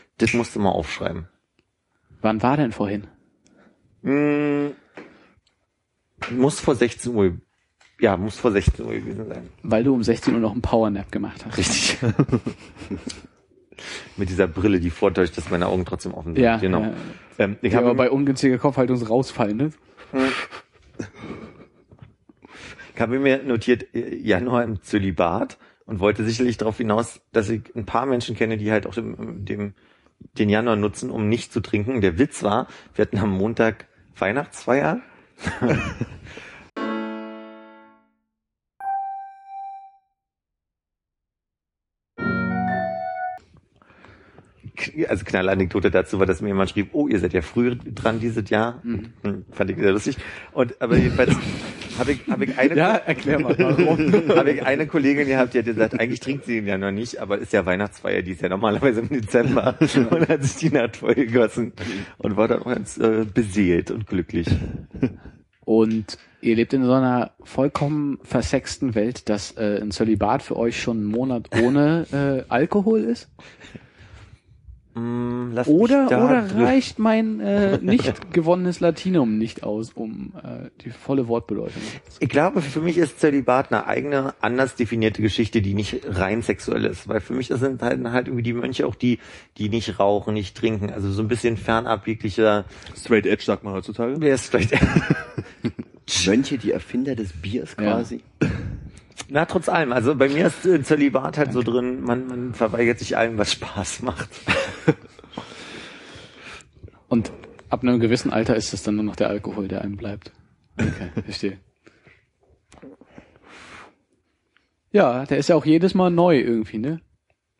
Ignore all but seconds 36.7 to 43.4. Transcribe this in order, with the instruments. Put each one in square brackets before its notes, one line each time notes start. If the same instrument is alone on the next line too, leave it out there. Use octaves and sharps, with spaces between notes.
[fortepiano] A3 C#4 E4
[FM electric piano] G5
[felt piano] F#2 A#2 F#3 [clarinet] A#4
[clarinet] F#5
[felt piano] E5 A6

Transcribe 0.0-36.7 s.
das musst du mal aufschreiben. Wann war denn vorhin? Hm, muss vor 16 Uhr, ja, muss vor 16 Uhr gewesen sein. Weil du um 16 Uhr noch einen Powernap gemacht hast. Richtig. Mit dieser Brille, die vortäuscht, dass meine Augen trotzdem offen sind. Ja, genau. ja. Ähm, ich Ja, habe aber bei ungünstiger Kopfhaltung rausfallen, ne? Ich habe mir notiert, äh, Januar im Zölibat und wollte sicherlich darauf hinaus, dass ich ein paar Menschen kenne, die halt auch dem, dem, den Januar nutzen, um nicht zu trinken. Der Witz war, wir hatten am Montag Weihnachtsfeier.